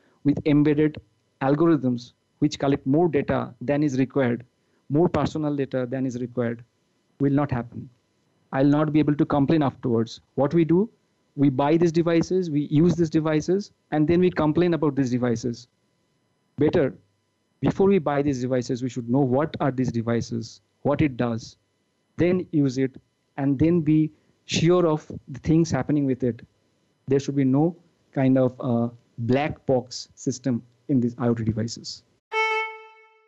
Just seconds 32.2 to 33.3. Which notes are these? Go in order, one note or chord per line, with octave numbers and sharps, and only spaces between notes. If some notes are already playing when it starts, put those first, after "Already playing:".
A4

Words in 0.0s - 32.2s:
with embedded algorithms which collect more data than is required, more personal data than is required, will not happen. I'll not be able to complain afterwards. What we do, we buy these devices, we use these devices, and then we complain about these devices. Better, before we buy these devices, we should know what are these devices, what it does, then use it, and then be sure of the things happening with it. There should be no kind of uh, black box system in these IoT devices.